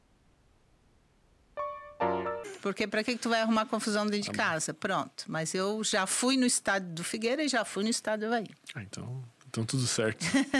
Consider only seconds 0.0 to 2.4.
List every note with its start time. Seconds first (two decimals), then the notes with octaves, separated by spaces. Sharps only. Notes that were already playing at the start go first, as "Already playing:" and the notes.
1.57 D5 C#6
2.00 F#2 F4 A#4 D5 F5 A5
2.25 A#4 D5 E6 A6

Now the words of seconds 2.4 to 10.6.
porque para que, que tu vai arrumar confusão dentro tá de casa? Pronto. Mas eu já fui no estádio do Figueira e já fui no estádio do Havaí. Ah, então, então tudo certo.